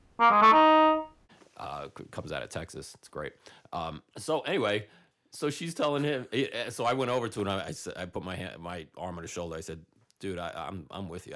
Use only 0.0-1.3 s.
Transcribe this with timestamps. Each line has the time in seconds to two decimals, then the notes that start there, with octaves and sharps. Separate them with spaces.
0.20 A#3
0.31 G#3
0.42 A3
0.53 D#4